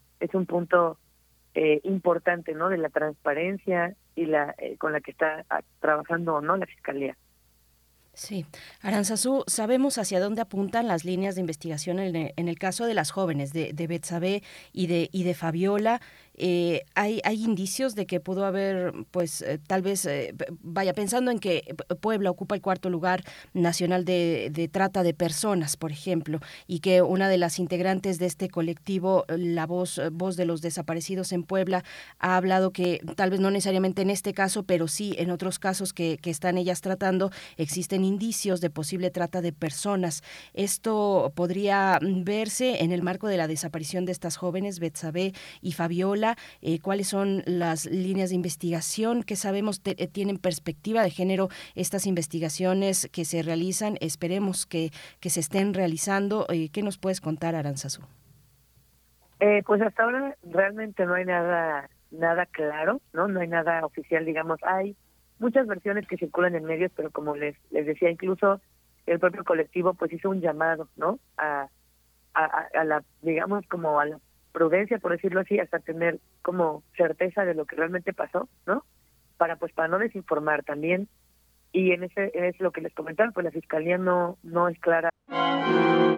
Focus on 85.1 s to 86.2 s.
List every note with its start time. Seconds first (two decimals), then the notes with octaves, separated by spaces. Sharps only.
85.31 E3 C#4 F5 F#5 B5 C6
85.60 E3 F3 A#3 F#4 G5 C6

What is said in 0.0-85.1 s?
es un punto eh, importante, ¿no? De la transparencia y la eh, con la que está ah, trabajando o no la fiscalía. Sí, Aranzazú, sabemos hacia dónde apuntan las líneas de investigación en el, caso de las jóvenes, de, de Betsabe y de, y de Fabiola. Eh, hay, hay indicios de que pudo haber, pues eh, tal vez, eh, vaya pensando en que Puebla ocupa el cuarto lugar nacional de, trata de personas, por ejemplo, y que una de las integrantes de este colectivo, la voz, voz de los desaparecidos en Puebla, ha hablado que tal vez no necesariamente en este caso, pero sí en otros casos que, que están ellas tratando, existen indicios de posible trata de personas. Esto podría verse en el marco de la desaparición de estas jóvenes, Betsabe y Fabiola, eh, cuáles son las líneas de investigación que sabemos eh, tienen perspectiva de género estas investigaciones que se realizan. Esperemos que, que se estén realizando. Eh, ¿Qué nos puedes contar, Aranzazú? pues hasta ahora realmente no hay nada nada claro, ¿no? No hay nada oficial, digamos. Hay muchas versiones que circulan en medios, pero como les, les decía, incluso el propio colectivo pues hizo un llamado, ¿no? A, a, a la, digamos, como a la prudencia, por decirlo así, hasta tener como certeza de lo que realmente pasó, ¿no? Para pues para no desinformar también. Y en ese es lo que les comentaba, pues la fiscalía no no es clara